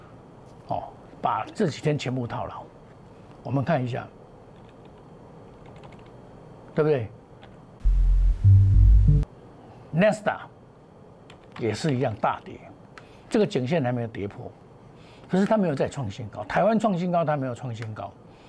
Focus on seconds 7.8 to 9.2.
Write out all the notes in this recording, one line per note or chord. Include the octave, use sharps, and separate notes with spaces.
F1
G2
G#1
D3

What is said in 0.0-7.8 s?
哦，把这几天全部套牢。我们看一下，对不对